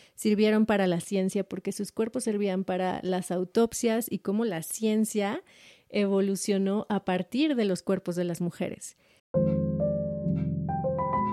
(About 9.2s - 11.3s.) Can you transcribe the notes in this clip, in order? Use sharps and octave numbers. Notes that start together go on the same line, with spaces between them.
F2 D#3 G#3 C5
D5
F2 C3 D#3 G3
G5
C5
B5
B2 G#3 B5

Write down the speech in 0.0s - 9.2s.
sirvieron para la ciencia, porque sus cuerpos servían para las autopsias y cómo la ciencia evolucionó a partir de los cuerpos de las mujeres.